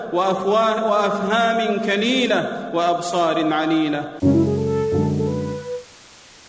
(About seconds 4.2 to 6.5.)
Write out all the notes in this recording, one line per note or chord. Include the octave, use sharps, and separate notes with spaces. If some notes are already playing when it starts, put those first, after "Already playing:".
F#2 C#3 G#3 C#4
E4
G#4
A4
F#2 D3 G#3
A4
B4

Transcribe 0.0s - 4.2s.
وأفهام كليلة وأبصار عليلة